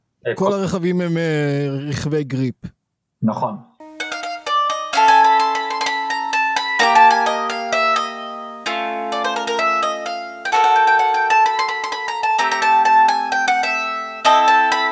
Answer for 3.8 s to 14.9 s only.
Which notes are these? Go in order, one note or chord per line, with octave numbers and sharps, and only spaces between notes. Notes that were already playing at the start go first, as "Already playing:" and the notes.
Already playing: D#4
F#5
F5
F5
D5
D#5
C#4 E4 A4 F5
G#5
B5
C6
B5
C6
C6
B5
A#5
A5
B5
A#3 D#4 G4 A#5
A5
G#5
D#5
F5
E5
D#5
A3 C#4 F4
D5
C5
A#4
A#4
E5
D#5
F5
G5
A#3 C#4 F#4 A4 F#5
F#5
G5
G5
F#5
G5
A5
B5
C6
B5
C6
B5
A#5
A5
A3 C4 G4 A#5
A#5
A5
A5
G#5
G5
F#5
E5
C4 E4 A4 D#5
A5
B5